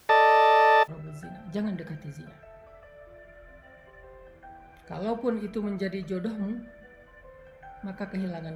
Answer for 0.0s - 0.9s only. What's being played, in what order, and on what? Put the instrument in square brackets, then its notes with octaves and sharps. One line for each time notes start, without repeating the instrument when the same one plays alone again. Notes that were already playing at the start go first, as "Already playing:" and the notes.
[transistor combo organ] A4 D5 D#5 A5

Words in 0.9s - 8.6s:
zina. Jangan dekati zina. Kalaupun itu menjadi jodohmu, maka kehilangan